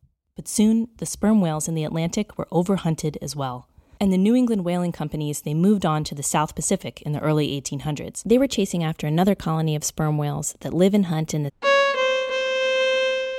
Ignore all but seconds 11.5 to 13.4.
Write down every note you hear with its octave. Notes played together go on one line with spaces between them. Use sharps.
C#5
C5
C5